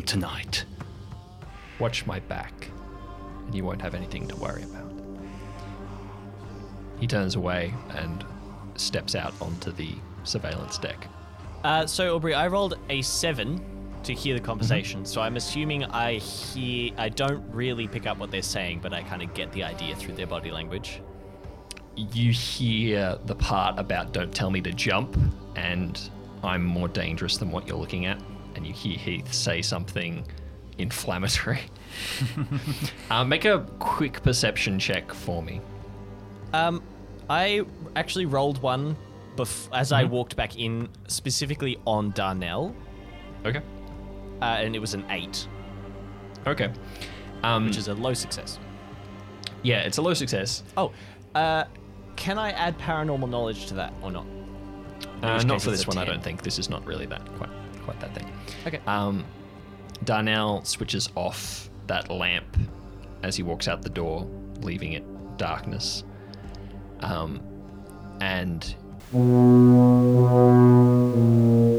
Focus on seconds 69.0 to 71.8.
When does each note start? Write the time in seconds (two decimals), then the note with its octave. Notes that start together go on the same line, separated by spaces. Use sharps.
69.14 B2
70.15 B2
71.12 A#2